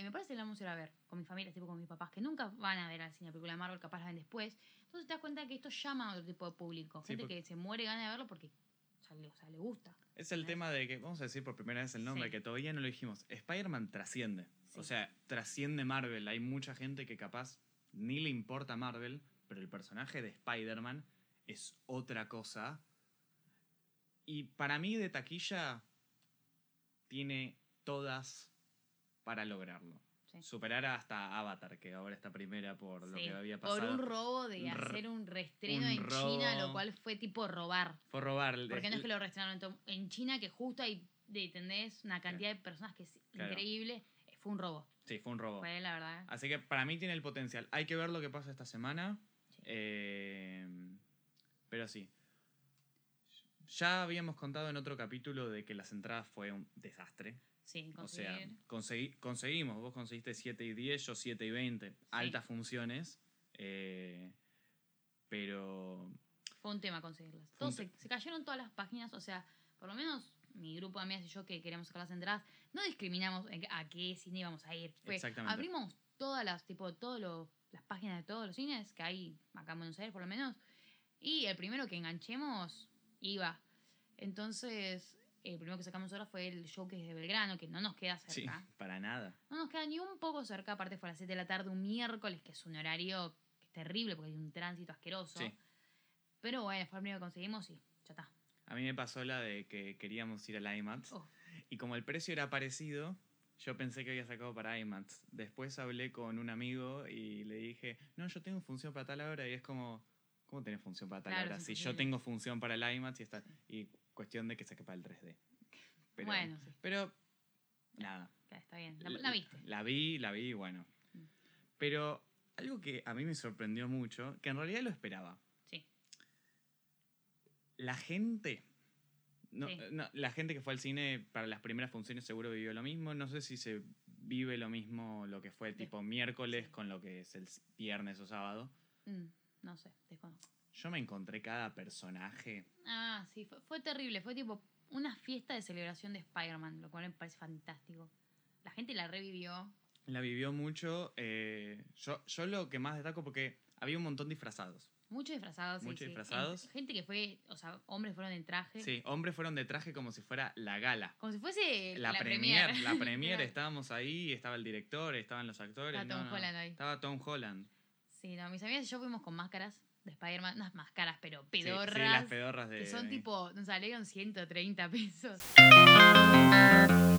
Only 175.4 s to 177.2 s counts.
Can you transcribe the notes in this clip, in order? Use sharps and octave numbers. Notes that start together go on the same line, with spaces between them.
C3 F5
F3 D#5
D5
G#3 C5
F2 C5
C3
G3
F2
F2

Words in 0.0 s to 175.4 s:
Y me parece que la vamos a ir a ver con mi familia, tipo con mis papás, que nunca van a ver al cine la película de Marvel, capaz la ven después. Entonces te das cuenta que esto llama a otro tipo de público. Sí, Gente porque- que se muere ganas de verlo porque sea, le, o sea, le gusta. Es el tema de que, vamos a decir por primera vez el nombre, Sí. que todavía no lo dijimos. Spider-Man trasciende. O sea, trasciende Marvel. Hay mucha gente que capaz ni le importa Marvel, pero el personaje de Spider-Man es otra cosa. Y para mí de taquilla tiene todas para lograrlo. Sí. Superar hasta Avatar, que ahora está primera por lo Sí, que había Por pasado. un robo de r- hacer un reestreno un en China, lo cual fue tipo robar. Fue robar. Porque no es que lo reestrenaron en, China, que justo hay, ¿entendés? Una cantidad de personas que es increíble. Eh, Fue un robo. Sí, fue un robo. Fue la verdad. Así que para mí tiene el potencial. Hay que ver lo que pasa esta semana. Sí. Eh, pero sí. Ya habíamos contado en otro capítulo de que las entradas fue un desastre. Sí, O sea, conseguir. conseguí- conseguimos. Vos conseguiste 7 y 10, yo 7 y 20. Altas funciones. eh, pero Fue un tema conseguirlas. Todos te- se, se cayeron todas las páginas, o sea, por lo menos mi grupo de amigas y yo que queremos sacar las entradas, no discriminamos a qué cine íbamos a ir. Fue, Exactamente. abrimos todas las, tipo, todas las páginas de todos los cines que hay acá en Buenos Aires, por lo menos, y el primero que enganchemos iba. Entonces, el primero que sacamos ahora fue el show que es de Belgrano, que no nos queda sí, cerca. para nada. No nos queda ni un poco cerca, aparte fue a las 7 de la tarde, un miércoles, que es un horario que es terrible porque hay un tránsito asqueroso. Sí. Pero bueno, fue el primero que conseguimos y ya está. A mí me pasó la de que queríamos ir al IMAX. Oh. Y como el precio era parecido, yo pensé que había sacado para IMAX. Después hablé con un amigo y le dije, no, yo tengo función para tal hora. Y es como, ¿cómo tenés función para tal Claro, hora? Si yo tengo función para el IMAX y está. Y cuestión de que saque para el 3D. Pero, bueno, sí, Pero, nada. está bien. La, la viste. La vi, la vi, bueno. Mm. Pero algo que a mí me sorprendió mucho, que en realidad lo esperaba. Sí. La gente. No, Sí. no, la gente que fue al cine para las primeras funciones seguro vivió lo mismo. No sé si se vive lo mismo lo que fue tipo miércoles con lo que es el viernes o sábado. Mm, no sé, desconozco. Yo me encontré cada personaje. Ah, sí, fue, fue terrible. Fue tipo una fiesta de celebración de Spider-Man, lo cual me parece fantástico. La gente la revivió. La vivió mucho. eh, yo, yo lo que más destaco porque había un montón disfrazados. Muchos disfrazados, sí, Muchos sí. disfrazados. En- Gente que fue, o sea, hombres fueron en traje. Sí, hombres fueron de traje como si fuera la gala. Como si fuese La, la, premier, premier. la premier, estábamos ahí, estaba el director, estaban los actores. Estaba Tom no, no, Holland ahí. Estaba Tom Holland. Sí, no, mis amigas y yo fuimos con máscaras de Spider-Man, unas máscaras, pero pedorras. Sí, las pedorras de. que son tipo, nos salieron 130 pesos.